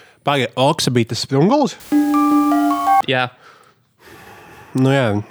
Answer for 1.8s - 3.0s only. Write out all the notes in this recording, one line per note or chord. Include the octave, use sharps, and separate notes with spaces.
D4
D6
D4
F5
C#6
G5